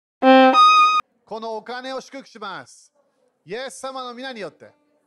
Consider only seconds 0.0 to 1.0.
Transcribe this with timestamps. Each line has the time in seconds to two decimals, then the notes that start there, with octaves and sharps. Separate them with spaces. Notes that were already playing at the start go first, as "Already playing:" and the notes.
0.23 C4
0.55 D#6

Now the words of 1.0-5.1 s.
このお金を祝福します。イエス様の皆によって、